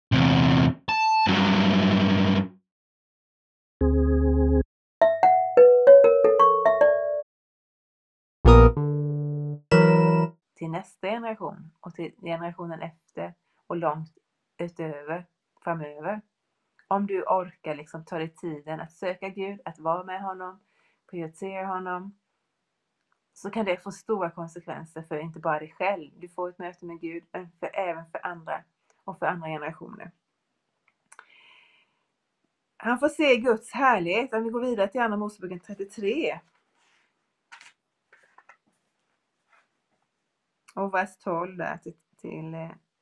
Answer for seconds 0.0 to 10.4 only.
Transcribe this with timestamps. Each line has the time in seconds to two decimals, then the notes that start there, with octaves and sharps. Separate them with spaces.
0.12 E2 C3
0.89 A5
1.27 G2 F#3
3.81 D2 C4 G#4
5.02 E5
5.23 F#5
5.57 B4
5.87 C#5
6.04 A#4
6.24 A4
6.39 C#6
6.66 E5
6.81 D5
8.45 A#1 A#2 B3 A#4 D#6
8.77 D3
9.71 E3 F#3 A#4 B5 E7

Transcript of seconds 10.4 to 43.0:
till nästa generation och till generationen efter och långt utöver framöver. Om du orkar liksom ta dig tiden att söka Gud, att vara med honom, prioritera honom, så kan det få stora konsekvenser för inte bara dig själv. Du får ett möte med Gud, men för, även för andra och för andra generationer. Han får se Guds härlighet. Om vi går vidare till Andra Moseboken 33. Och vers 12 där till, till eh,